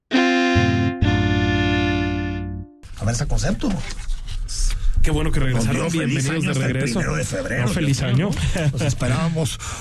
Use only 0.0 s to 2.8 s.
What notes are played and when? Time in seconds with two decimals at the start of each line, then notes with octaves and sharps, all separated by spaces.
0.11 C4 F4
0.55 F#2 A2 C3
1.02 A1 F#2 A2 D4 F4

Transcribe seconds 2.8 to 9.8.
a ver ese concepto. Qué bueno que regresaron. Bienvenidos de regreso. El de febrero. No, feliz año. Nos esperábamos